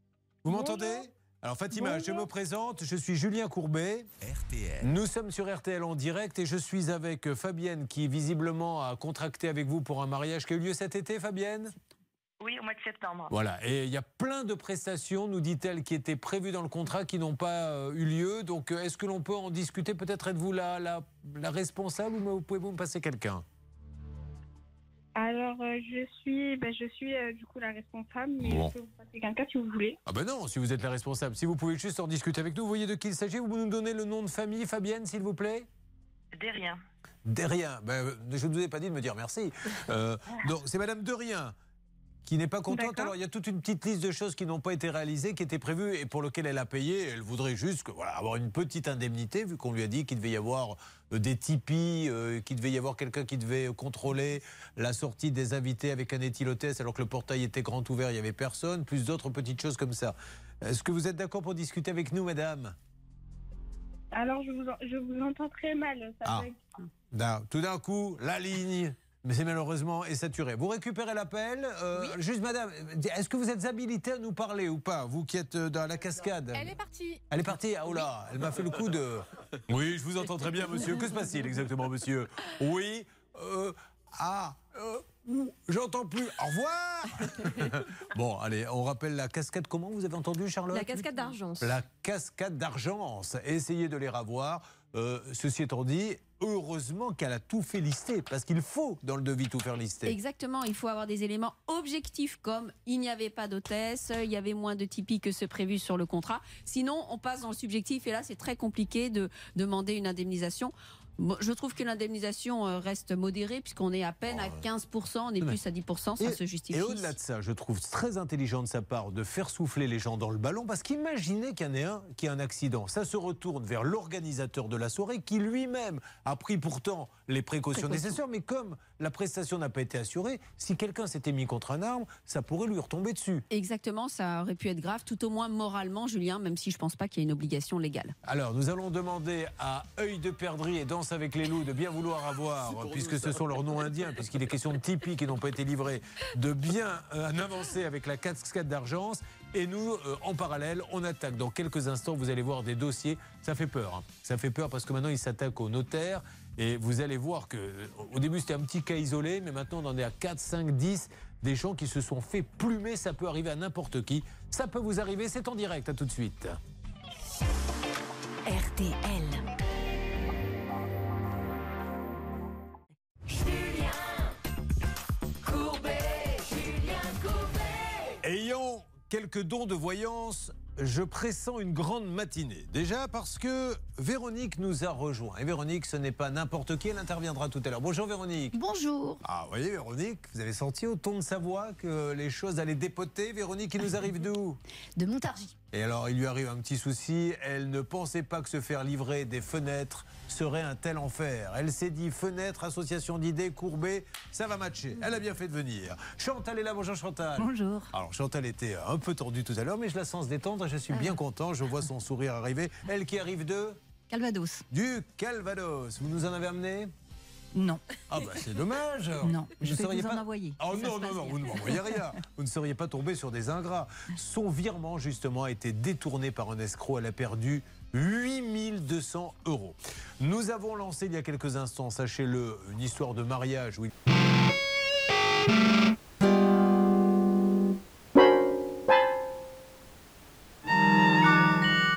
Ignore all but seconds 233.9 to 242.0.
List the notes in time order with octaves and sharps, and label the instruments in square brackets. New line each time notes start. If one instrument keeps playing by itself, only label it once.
[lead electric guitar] C2 F3
C#5
G#4 G5
G3 A3
[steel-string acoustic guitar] G3 G#3 B3 F4 G4
[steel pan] C#4 D4 F#4 A#4 C5 B5
C5 G#5 A5 B5
[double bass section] D#3 F3 G3 [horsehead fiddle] A5 A#5
[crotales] D6 F#6 C#7
A#6 F#7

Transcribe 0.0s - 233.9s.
Vous m'entendez Alors Fatima, je me présente, je suis Julien Courbet. RTL. Nous sommes sur RTL en direct et je suis avec Fabienne qui visiblement a contracté avec vous pour un mariage qui a eu lieu cet été, Fabienne Oui, au mois de septembre. Voilà, et il y a plein de prestations, nous dit-elle, qui étaient prévues dans le contrat, qui n'ont pas euh, eu lieu. Donc, euh, est-ce que l'on peut en discuter? Peut-être êtes-vous la, la, la responsable ou pouvez-vous me passer quelqu'un? Alors, euh, je suis, ben, je suis euh, du coup la responsable, mais Bon. je peux vous passer quelqu'un si vous voulez. Ah ben non, si vous êtes la responsable. Si vous pouvez juste en discuter avec nous, vous voyez de qui il s'agit Vous nous donnez le nom de famille, Fabienne, s'il vous plaît? Derrien. Derrien. Ben, euh, je ne vous ai pas dit de me dire merci. Euh, donc, c'est Madame Derrien. Qui n'est pas contente. Alors, il y a toute une petite liste de choses qui n'ont pas été réalisées, qui étaient prévues et pour lesquelles elle a payé. Elle voudrait juste que, voilà, avoir une petite indemnité, vu qu'on lui a dit qu'il devait y avoir euh, des tipis, euh, qu'il devait y avoir quelqu'un qui devait contrôler la sortie des invités avec un éthylotest, alors que le portail était grand ouvert, il n'y avait personne, plus d'autres petites choses comme ça. Est-ce que vous êtes d'accord pour discuter avec nous, madame? Alors, je vous, en- je vous entends très mal. Ça Ah. D'un- Tout d'un coup, la ligne. Mais c'est malheureusement est saturé. Vous récupérez l'appel. Euh, Juste, madame, est-ce que vous êtes habilité à nous parler ou pas Vous qui êtes euh, dans la cascade? Elle est partie. Elle est partie Ah, oh là, elle m'a fait le coup de. Oui, je vous entends très bien, monsieur. Que se passe-t-il exactement, monsieur? Oui. Euh, ah. euh, J'entends plus. Au revoir. bon, allez, on rappelle la cascade. Comment vous avez entendu, Charlotte? La cascade d'Argence. La cascade d'Argence. Essayez de les ravoir. Euh, ceci étant dit, heureusement qu'elle a tout fait lister, parce qu'il faut dans le devis tout faire lister. Exactement, il faut avoir des éléments objectifs comme il n'y avait pas d'hôtesse, il y avait moins de Tipeee que ce prévu sur le contrat. Sinon, on passe dans le subjectif et là, c'est très compliqué de demander une indemnisation. Je trouve que l'indemnisation euh, reste modérée puisqu'on est à peine à 15%, on est plus à 10%, ça Et- se justifie. Et au-delà de ça, je trouve très intelligent de sa part de faire souffler les gens dans le ballon, parce qu'imaginez qu'il y en ait un qui a un accident. Ça se retourne vers l'organisateur de la soirée, qui lui-même a pris pourtant les précautions nécessaires, mais comme la prestation n'a pas été assurée, si quelqu'un s'était mis contre un arbre, ça pourrait lui retomber dessus. Exactement, ça aurait pu être grave, tout au moins moralement, Julien, même si je pense pas qu'il y ait une obligation légale. Alors, nous allons demander à Œil de Perdrix et Avec les loups de bien vouloir avoir, puisque ce sont leurs noms indiens, puisqu'il est question de Tipeee qui n'ont pas été livrés, de bien euh, avancer avec la cascade d'Argence. Et nous, euh, en parallèle, on attaque. Dans quelques instants, vous allez voir des dossiers. Ça fait peur. hein. Ça fait peur parce que maintenant, ils s'attaquent au notaire. Et vous allez voir que, euh, au début, c'était un petit cas isolé, mais maintenant, on en est à 4, 5, 10 des gens qui se sont fait plumer. Ça peut arriver à n'importe qui. Ça peut vous arriver. C'est en direct. À tout de suite. RTL. Quelques dons de voyance, je pressens une grande matinée. Déjà parce que Véronique nous a rejoint. Et Véronique, ce n'est pas n'importe qui, elle interviendra tout à l'heure. Bonjour Véronique. Bonjour. Ah, vous voyez Véronique, vous avez senti au ton de sa voix que les choses allaient dépoter? Véronique, il nous arrive d'où De Montargis. Et alors, il lui arrive un petit souci. Elle ne pensait pas que se faire livrer des fenêtres serait un tel enfer. Elle s'est dit fenêtre, association d'idées, courbée, ça va matcher. Elle a bien fait de venir. Chantal est là. Bonjour Chantal. Bonjour. Alors Chantal était un peu tendue tout à l'heure, mais je la sens se détendre et je suis bien content. Je vois son sourire arriver. Elle qui arrive de Calvados. du Calvados. Vous nous en avez amené? Non. Ah bah c'est dommage. Non, Vous je ne vais vous en envoyer, Oh non, non, non, bien. vous ne m'envoyez rien. Vous ne seriez pas tombé sur des ingrats. Son virement, justement, a été détourné par un escroc. Elle a perdu 8200 euros. Nous avons lancé il y a quelques instants, sachez-le, une histoire de mariage où il